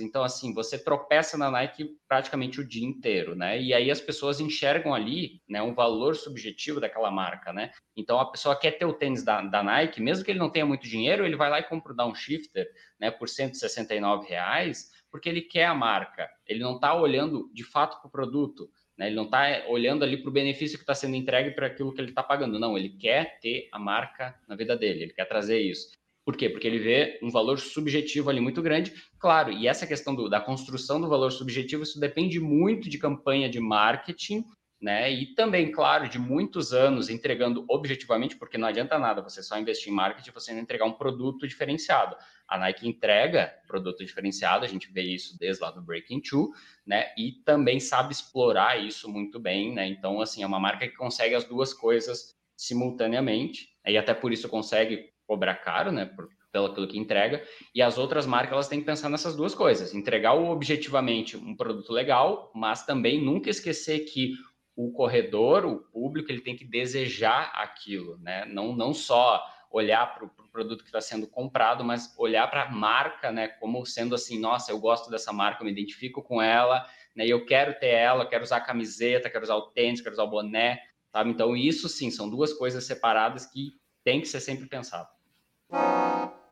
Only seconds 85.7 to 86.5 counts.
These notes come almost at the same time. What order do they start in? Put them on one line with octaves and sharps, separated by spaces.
F3 C#4 D#4 B3 F#3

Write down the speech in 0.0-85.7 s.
Então, assim, você tropeça na Nike praticamente o dia inteiro, né? E aí as pessoas enxergam ali né, um valor subjetivo daquela marca, né? Então, a pessoa quer ter o tênis da, da Nike, mesmo que ele não tenha muito dinheiro, ele vai lá e compra o Downshifter né, por 169 reais, porque ele quer a marca, ele não está olhando de fato para o produto, né? ele não está olhando ali para o benefício que está sendo entregue para aquilo que ele está pagando, não, ele quer ter a marca na vida dele, ele quer trazer isso. Por quê? Porque ele vê um valor subjetivo ali muito grande. Claro, e essa questão do, da construção do valor subjetivo, isso depende muito de campanha de marketing né? E também, claro, de muitos anos entregando objetivamente, porque não adianta nada você só investir em marketing você não entregar um produto diferenciado. A Nike entrega produto diferenciado, a gente vê isso desde lá do Breaking Two, né? E também sabe explorar isso muito bem, né? Então, assim, é uma marca que consegue as duas coisas simultaneamente, e até por isso consegue cobrar caro, né? Por, pelo aquilo que entrega. E as outras marcas elas têm que pensar nessas duas coisas: entregar objetivamente um produto legal, mas também nunca esquecer que o corredor, o público, ele tem que desejar aquilo, né? Não, não só olhar para o pro produto que está sendo comprado, mas olhar para a marca, né? Como sendo assim, nossa, eu gosto dessa marca, eu me identifico com ela, né? E eu quero ter ela, quero usar a camiseta, quero usar o tênis, quero usar o boné, sabe? Então, isso sim, são duas coisas separadas que tem que ser sempre pensado.